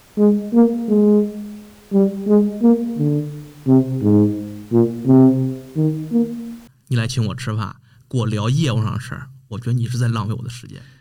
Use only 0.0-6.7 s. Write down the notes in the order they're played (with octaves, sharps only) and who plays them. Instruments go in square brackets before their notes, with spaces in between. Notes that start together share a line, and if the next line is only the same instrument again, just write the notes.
[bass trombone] G#3
A#3
G#3
G3
G#3
A#3
D3
C3
G#2
A#2
C3
D#3
A#3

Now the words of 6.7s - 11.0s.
你来请我吃饭，跟我聊业务上的事儿，我觉得你是在浪费我的时间。